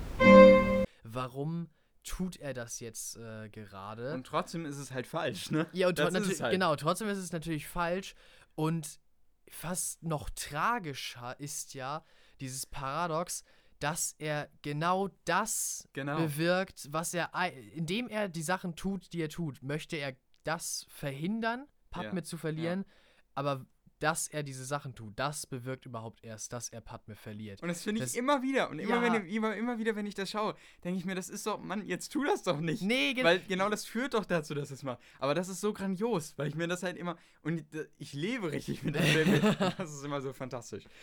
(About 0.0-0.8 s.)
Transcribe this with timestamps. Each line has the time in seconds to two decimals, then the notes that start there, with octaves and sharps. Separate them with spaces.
0.20 A#2 G3 D4 C5